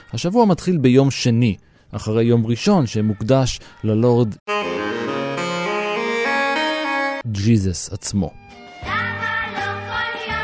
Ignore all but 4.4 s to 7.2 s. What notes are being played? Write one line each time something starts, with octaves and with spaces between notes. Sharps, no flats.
G#3
F2
G#2
A#2
C#3
F3
G#3
A#3
C#4
D#4
C#4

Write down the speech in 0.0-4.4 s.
השבוע מתחיל ביום שני, אחרי יום ראשון שמוקדש ללורד